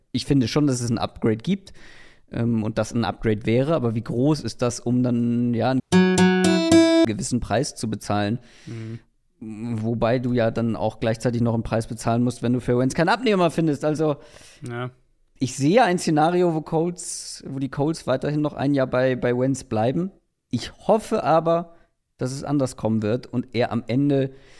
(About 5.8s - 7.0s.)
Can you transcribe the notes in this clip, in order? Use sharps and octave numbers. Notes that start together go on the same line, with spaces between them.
F#3
F#3
E4
E4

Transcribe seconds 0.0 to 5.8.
Ich finde schon, dass es ein Upgrade gibt ähm, und das ein Upgrade wäre, aber wie groß ist das, um dann ja einen